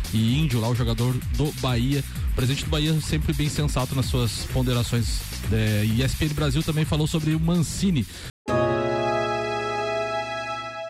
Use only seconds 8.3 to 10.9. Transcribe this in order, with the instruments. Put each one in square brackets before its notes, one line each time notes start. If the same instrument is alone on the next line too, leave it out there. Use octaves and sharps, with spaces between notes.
[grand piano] C2 A#2 [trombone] G#4 [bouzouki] B4 C#5 D#5 [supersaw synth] E5 G#5